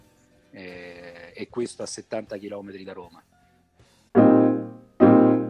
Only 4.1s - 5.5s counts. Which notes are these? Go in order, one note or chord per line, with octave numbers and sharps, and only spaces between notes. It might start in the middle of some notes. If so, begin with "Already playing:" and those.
A#2 G3 C4 D#4
A#2 G3 C4 D#4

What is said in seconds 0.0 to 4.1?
e, e questo a 70 km da Roma.